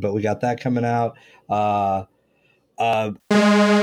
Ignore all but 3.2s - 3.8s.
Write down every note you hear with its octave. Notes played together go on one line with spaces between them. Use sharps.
G#3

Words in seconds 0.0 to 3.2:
but we got that coming out. Uh, uh,